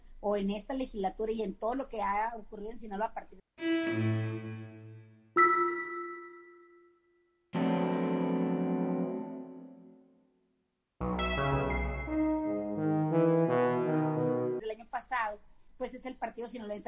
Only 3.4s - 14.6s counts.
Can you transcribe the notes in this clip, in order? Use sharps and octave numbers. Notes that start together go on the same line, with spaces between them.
E4
A2
F4 E6 B6
F3 F#3 A3 B3 C4 D4
B1
E5
C#3
B1
C7
D#4
G#2
D#3
E3
B2
D#3
B2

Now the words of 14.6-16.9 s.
del año pasado, pues es el partido sinaloense.